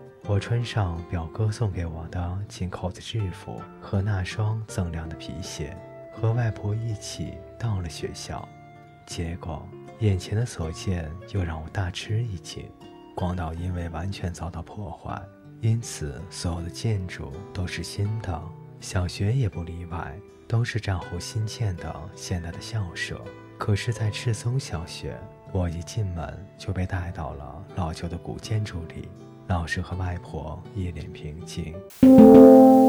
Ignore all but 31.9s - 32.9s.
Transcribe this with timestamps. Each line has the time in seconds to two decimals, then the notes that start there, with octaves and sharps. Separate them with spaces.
32.03 C4
32.18 A3
32.35 C4